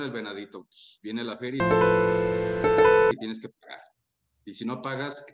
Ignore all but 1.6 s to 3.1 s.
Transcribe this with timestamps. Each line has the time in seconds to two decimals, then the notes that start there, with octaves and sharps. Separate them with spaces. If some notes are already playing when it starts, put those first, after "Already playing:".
Already playing: A2 F3 C5
1.71 A4
1.81 B4
2.64 A4
2.78 A4
2.85 B4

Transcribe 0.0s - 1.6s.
el Venadito, pues, viene la feria